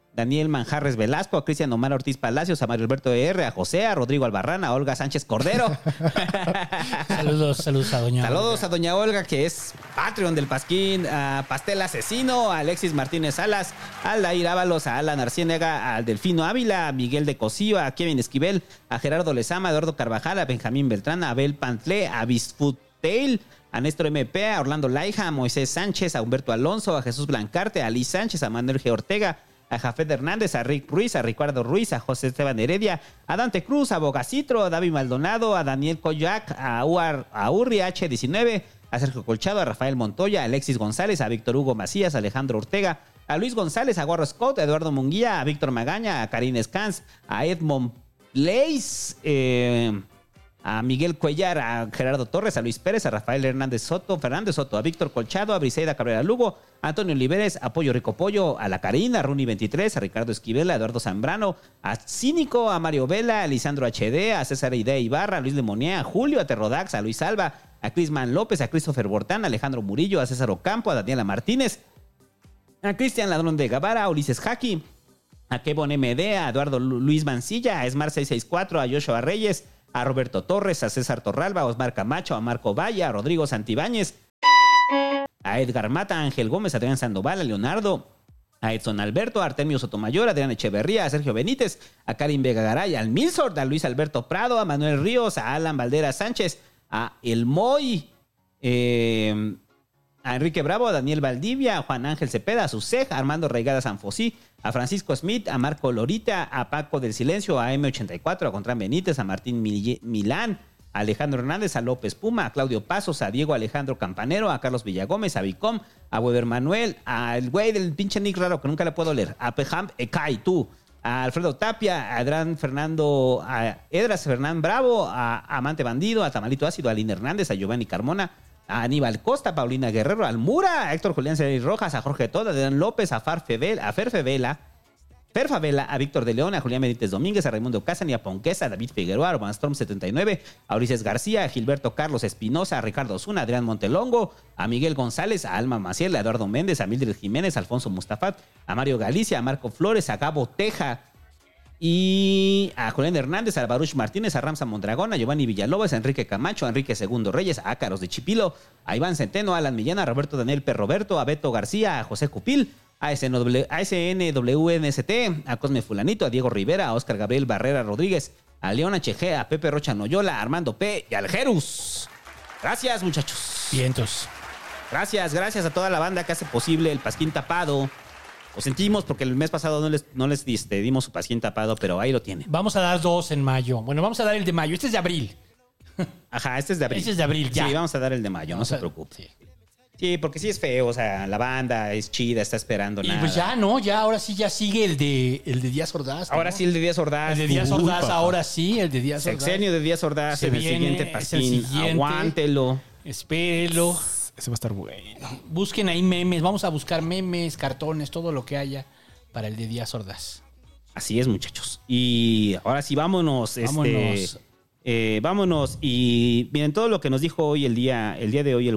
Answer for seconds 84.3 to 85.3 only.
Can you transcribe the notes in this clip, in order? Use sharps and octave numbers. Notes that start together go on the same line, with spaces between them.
B5
C#4